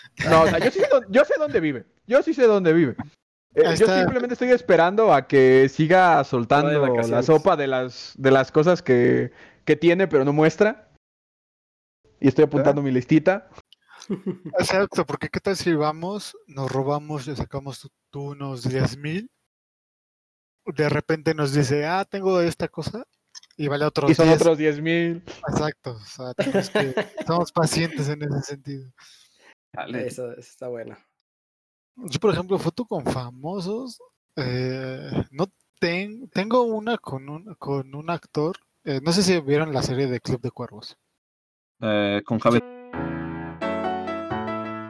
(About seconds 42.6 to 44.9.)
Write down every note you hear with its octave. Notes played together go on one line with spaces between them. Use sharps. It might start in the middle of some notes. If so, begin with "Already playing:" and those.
Already playing: B3 B4
E2 C#3 E3
F#2 F#3 A3 E4 E5
F#4 F#5
E4 E5
A2 A3 F#4 F#5
E4 E5
E4 E5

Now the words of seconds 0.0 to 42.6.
No, o sea, yo, sí sé dónde, yo sé dónde vive. Yo sí sé dónde vive. Eh, yo simplemente estoy esperando a que siga soltando la sopa de las, de las cosas que, que tiene, pero no muestra. Y estoy apuntando mi listita. Exacto, porque qué tal si vamos, nos robamos, le sacamos tú, tú unos 10 mil, de repente nos dice, ah, tengo esta cosa, y vale otros Y son 10. otros 10 mil. Exacto, o sea, tenemos que- somos pacientes en ese sentido. Dale. Esa, esa está buena. Yo, por ejemplo, foto con famosos. eh, no ten- tengo una con un, con un actor. eh, no sé si vieron la serie de Club de Cuervos. Eh, con Javi Sí.